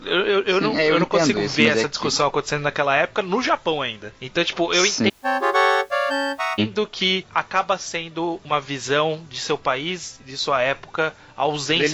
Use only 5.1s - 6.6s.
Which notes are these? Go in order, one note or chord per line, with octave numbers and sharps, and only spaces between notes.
C4 C#5 G5 A5
F4 G4 G#4 C#5
G4 A4 C#5 F#5 C#6
C#5 D5 F5
C#4 A5 G6
E5 F#5 A#5 C#6 D#6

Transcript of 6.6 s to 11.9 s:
entendo que acaba sendo uma visão de seu país, de sua época, a ausência Ele